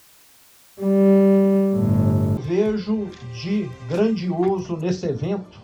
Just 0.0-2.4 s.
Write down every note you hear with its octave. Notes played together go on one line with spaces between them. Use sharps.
G3
G1 A2